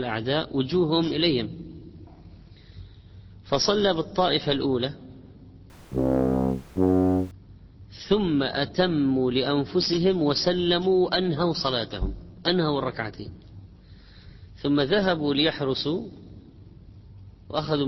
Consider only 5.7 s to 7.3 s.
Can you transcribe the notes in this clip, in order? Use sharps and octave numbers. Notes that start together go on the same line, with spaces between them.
C2
F#2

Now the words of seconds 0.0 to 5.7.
الأعداء وجوههم إليهم. فصلى بالطائفة الأولى